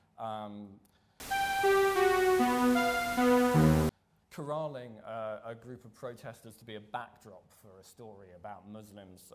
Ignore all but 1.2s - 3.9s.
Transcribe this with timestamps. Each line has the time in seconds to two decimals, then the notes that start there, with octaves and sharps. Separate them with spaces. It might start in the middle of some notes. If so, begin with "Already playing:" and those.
1.30 G5
1.63 G4
1.95 F#4
2.39 B3
2.75 F5
3.17 B3
3.54 D#2